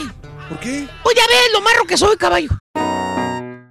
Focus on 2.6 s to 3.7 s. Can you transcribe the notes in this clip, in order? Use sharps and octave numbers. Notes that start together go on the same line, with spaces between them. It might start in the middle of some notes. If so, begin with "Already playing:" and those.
B1 F#2 B3 D#4 A#5
B2